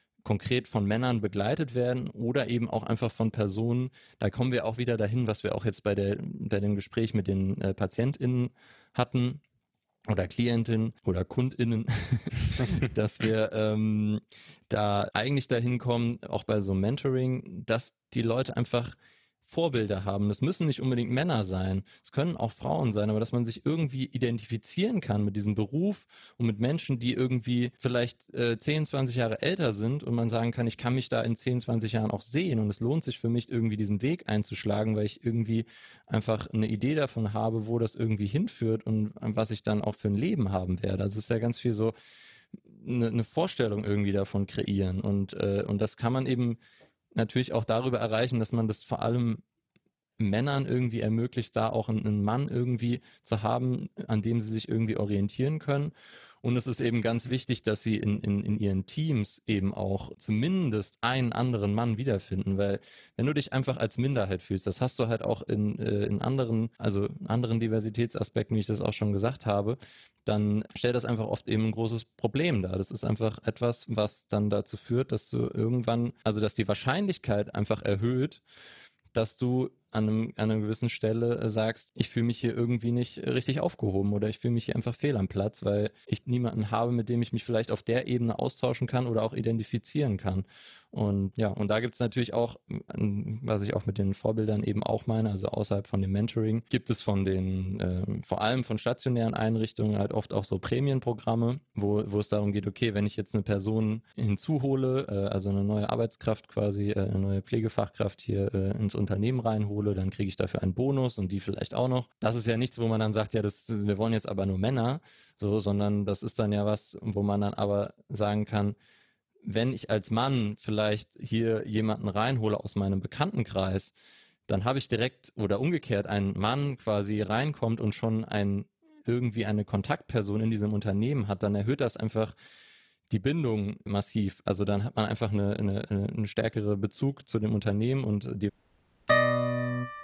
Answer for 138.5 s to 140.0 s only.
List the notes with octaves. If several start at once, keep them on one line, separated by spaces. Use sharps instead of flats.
B2 D5 D#5 A#6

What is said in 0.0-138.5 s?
konkret von Männern begleitet werden oder eben auch einfach von Personen. Da kommen wir auch wieder dahin, was wir auch jetzt bei, der, bei dem Gespräch mit den äh, PatientInnen hatten oder Klientinnen oder KundInnen, dass wir ähm, da eigentlich dahin kommen, auch bei so Mentoring, dass die Leute einfach Vorbilder haben. Das müssen nicht unbedingt Männer sein. Es können auch Frauen sein, aber dass man sich irgendwie identifizieren kann mit diesem Beruf und mit Menschen, die irgendwie vielleicht äh, 10, 20 Jahre älter sind und man sagen kann, ich kann mich da in 10, 20 Jahren auch sehen und es lohnt sich für mich irgendwie diesen Weg einzuschlagen, weil ich irgendwie einfach eine Idee davon habe, wo das irgendwie hinführt und was ich dann auch für ein Leben haben werde. Also es ist ja ganz viel so eine, eine Vorstellung irgendwie davon kreieren und, äh, und das kann man eben natürlich auch darüber erreichen, dass man das vor allem Männern irgendwie ermöglicht, da auch einen Mann irgendwie zu haben, an dem sie sich irgendwie orientieren können. Und es ist eben ganz wichtig, dass sie in, in, in ihren Teams eben auch zumindest einen anderen Mann wiederfinden, weil wenn du dich einfach als Minderheit fühlst, das hast du halt auch in, äh, in anderen, also anderen Diversitätsaspekten, wie ich das auch schon gesagt habe, dann stellt das einfach oft eben ein großes Problem dar. Das ist einfach etwas, was dann dazu führt, dass du irgendwann, also dass die Wahrscheinlichkeit einfach erhöht, dass du an, einem, an einer gewissen Stelle äh, sagst, ich fühle mich hier irgendwie nicht richtig aufgehoben oder ich fühle mich hier einfach fehl am Platz, weil ich niemanden habe, mit dem ich mich vielleicht auf der Ebene austauschen kann oder auch identifizieren kann. Und ja, und da gibt's natürlich auch, was ich auch mit den Vorbildern eben auch meine, also außerhalb von dem Mentoring, gibt es von den, äh, vor allem von stationären Einrichtungen halt oft auch so Prämienprogramme, wo, wo es darum geht, okay, wenn ich jetzt eine Person hinzuhole, äh, also eine neue Arbeitskraft quasi, äh, eine neue Pflegefachkraft hier äh, ins Unternehmen reinhole, dann kriege ich dafür einen Bonus und die vielleicht auch noch. Das ist ja nichts, wo man dann sagt, ja, das, wir wollen jetzt aber nur Männer, so, sondern das ist dann ja was, wo man dann aber sagen kann, wenn ich als Mann vielleicht hier jemanden reinhole aus meinem Bekanntenkreis, dann habe ich direkt oder umgekehrt ein Mann quasi reinkommt und schon ein irgendwie eine Kontaktperson in diesem Unternehmen hat, dann erhöht das einfach die Bindung massiv. Also dann hat man einfach eine, eine, eine stärkere Bezug zu dem Unternehmen und die